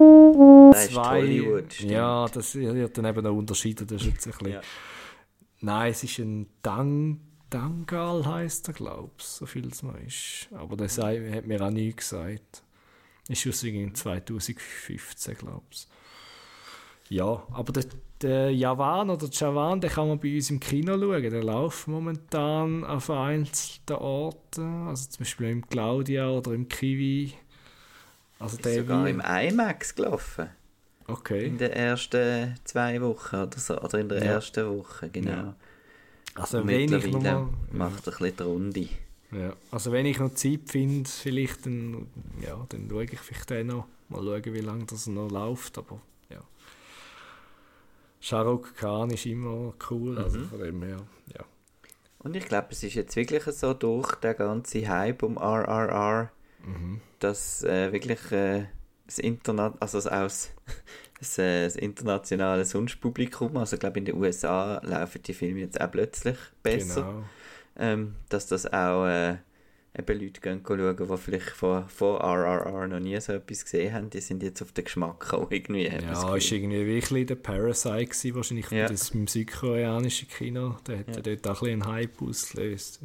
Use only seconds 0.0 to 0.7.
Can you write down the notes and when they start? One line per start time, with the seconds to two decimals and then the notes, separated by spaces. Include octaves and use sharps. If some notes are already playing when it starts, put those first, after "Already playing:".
Already playing: D#4
0.36 C#4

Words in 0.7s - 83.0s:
ah, 2. Ja, das wird dann eben noch unterschieden. Das ist jetzt ein bisschen, ja. Nein, es ist ein Dang Dangal heißt er, glaube ich, so viel es mal ist. Aber das hat mir auch nie gesagt. Ist aus 2015, glaube ich. Ja, aber der, der Javan oder Javan, den kann man bei uns im Kino schauen. Der läuft momentan auf vereinzelten Orten, also zum Beispiel im Claudia oder im Kiwi. Also ist der sogar im IMAX gelaufen. Okay. In den ersten zwei Wochen oder so, oder in der ja. ersten Woche, genau. Ja. Also wenn ich noch mal, macht ein bisschen die Runde. Ja, also wenn ich noch Zeit finde, vielleicht, dann, ja, dann schaue ich vielleicht den noch. Mal schauen, wie lange das noch läuft, aber ja. Shahrukh Khan ist immer cool, also mhm. von dem her, ja. Und ich glaube, es ist jetzt wirklich so durch den ganzen Hype um RRR, mhm. dass äh, wirklich äh, das Internet, also aus das, äh, das internationale Sonstpublikum, also ich glaube in den USA laufen die Filme jetzt auch plötzlich besser, genau. ähm, dass das auch äh, eben Leute gehen schauen, die vielleicht vor, vor RRR noch nie so etwas gesehen haben, die sind jetzt auf den Geschmack auch irgendwie. Ja, ist irgendwie wirklich der Parasite gewesen, wahrscheinlich ja. das im südkoreanischen Kino, der hat ja. dort auch ein bisschen einen Hype ausgelöst.